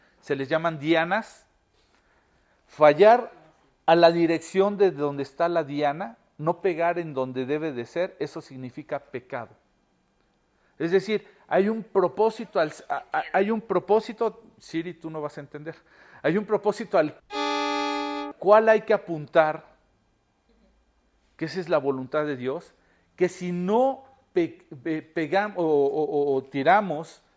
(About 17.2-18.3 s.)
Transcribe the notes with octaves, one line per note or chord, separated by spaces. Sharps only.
D4 G#4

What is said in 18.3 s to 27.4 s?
cual hay que apuntar, que esa es la voluntad de Dios, que si no pegamos o, tiramos